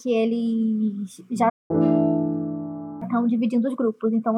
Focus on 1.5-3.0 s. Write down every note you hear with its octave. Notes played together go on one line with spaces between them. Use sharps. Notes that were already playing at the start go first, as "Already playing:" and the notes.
E3 A3 D4